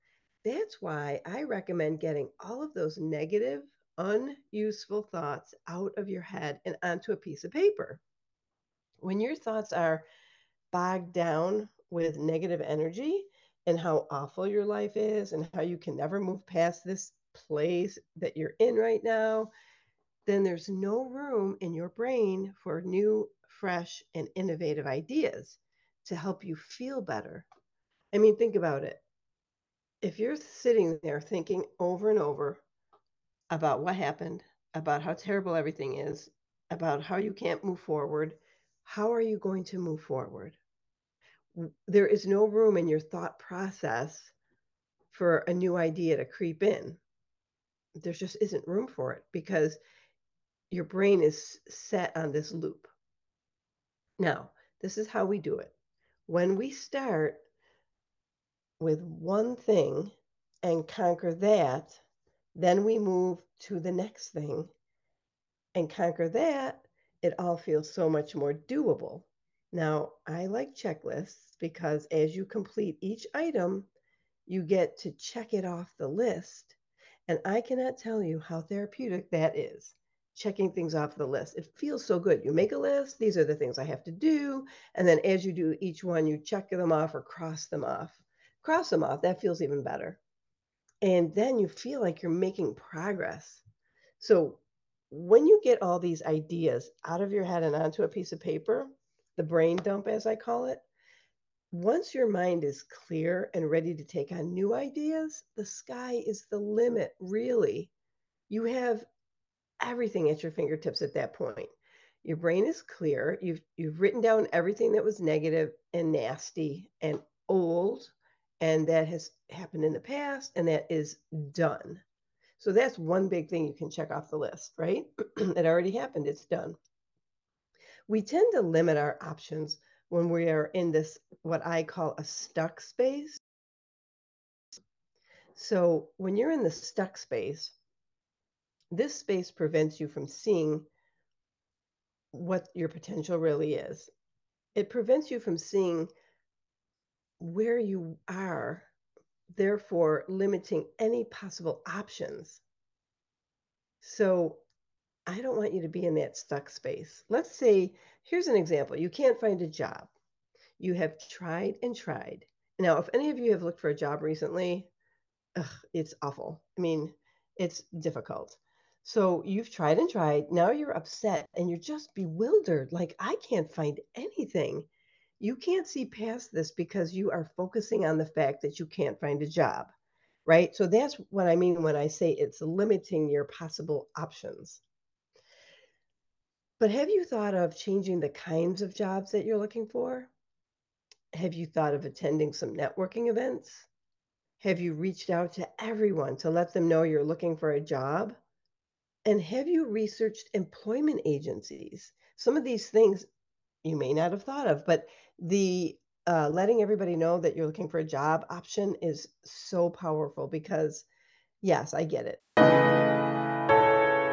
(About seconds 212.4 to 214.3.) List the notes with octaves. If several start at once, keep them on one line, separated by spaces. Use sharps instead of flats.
C#3 E3 A3 B4 D#5
A4 C#5